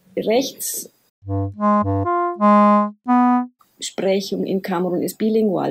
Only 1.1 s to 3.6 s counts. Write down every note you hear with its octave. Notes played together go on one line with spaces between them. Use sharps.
G2
G#3
G2
F4
G#3
B3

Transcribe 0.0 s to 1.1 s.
Rechts-